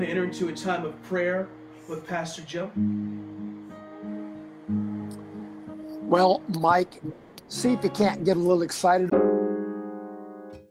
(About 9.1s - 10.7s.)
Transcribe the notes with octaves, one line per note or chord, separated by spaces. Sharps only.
G3 G#3 D#4 F#4 G#4 C5